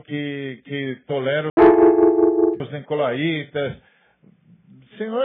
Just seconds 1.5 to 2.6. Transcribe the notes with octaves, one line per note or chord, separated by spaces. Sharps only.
E4 F4 G#4 A4